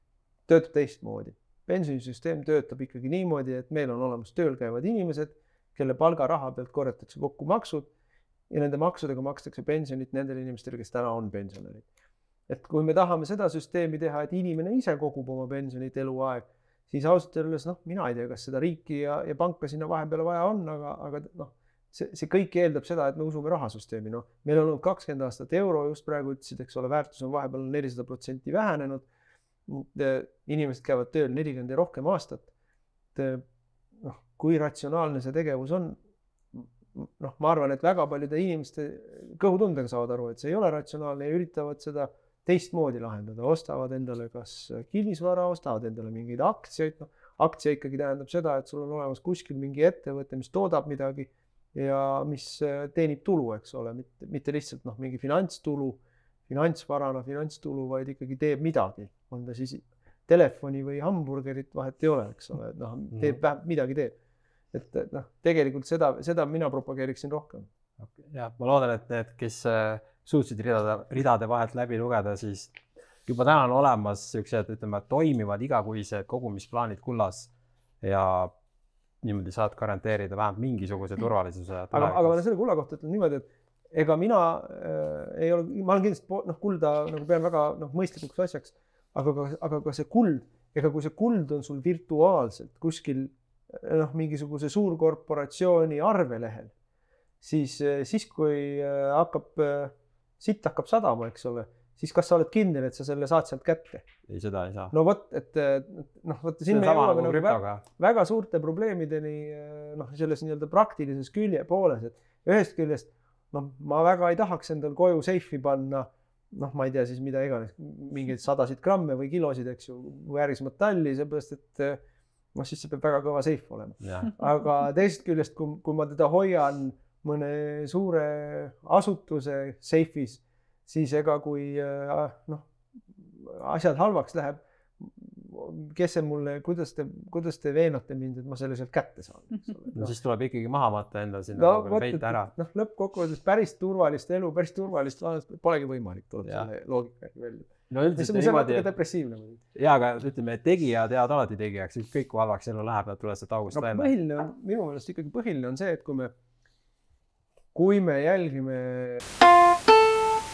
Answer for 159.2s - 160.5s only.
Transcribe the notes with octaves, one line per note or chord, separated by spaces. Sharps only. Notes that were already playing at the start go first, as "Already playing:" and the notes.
F4
A4